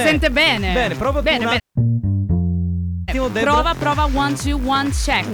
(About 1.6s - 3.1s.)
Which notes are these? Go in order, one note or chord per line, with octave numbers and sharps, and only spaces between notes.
A#2 A#3
G2
F2 F3